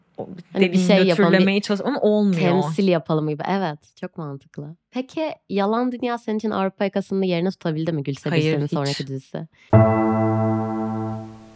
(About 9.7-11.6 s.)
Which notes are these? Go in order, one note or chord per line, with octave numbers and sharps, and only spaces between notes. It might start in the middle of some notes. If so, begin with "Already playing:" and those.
A2 E5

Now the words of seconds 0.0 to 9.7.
Hani bir şey nötrlemeye çalış ama olmuyor. Temsil yapalım gibi. Evet. Çok mantıklı. Peki Yalan Dünya senin için Avrupa yakasında yerini tutabildi mi Gülse Hayır, sonraki dizisi?